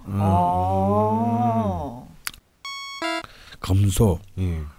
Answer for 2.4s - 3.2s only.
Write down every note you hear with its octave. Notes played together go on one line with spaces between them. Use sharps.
C#6
E4 F5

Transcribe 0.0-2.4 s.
아.